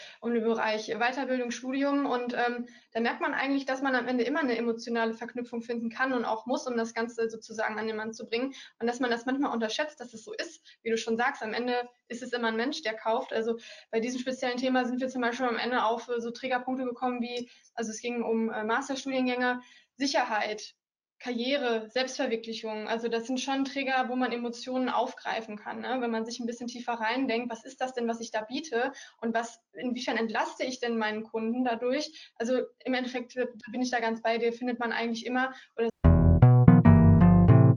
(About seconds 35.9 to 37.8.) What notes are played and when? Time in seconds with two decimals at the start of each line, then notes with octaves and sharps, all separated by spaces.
36.04 F1 E2
36.42 B2
36.68 A#2 D#3 F3 B3
36.85 F#1 G2 E3 A#3
37.20 G1 F3
37.48 A2 C3 E3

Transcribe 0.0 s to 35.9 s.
um den Bereich Weiterbildung, Studium und ähm, da merkt man eigentlich, dass man am Ende immer eine emotionale Verknüpfung finden kann und auch muss, um das Ganze sozusagen an den Mann zu bringen. Und dass man das manchmal unterschätzt, dass es so ist. Wie du schon sagst, am Ende ist es immer ein Mensch, der kauft. Also bei diesem speziellen Thema sind wir zum Beispiel am Ende auf so Trägerpunkte gekommen wie, also es ging um äh, Masterstudiengänge, Sicherheit, Karriere, Selbstverwirklichung. Also das sind schon Trigger, wo man Emotionen aufgreifen kann. Ne? Wenn man sich ein bisschen tiefer reindenkt, was ist das denn, was ich da biete und was, inwiefern entlaste ich denn meinen Kunden dadurch? Also im Endeffekt da bin ich da ganz bei dir, findet man eigentlich immer oder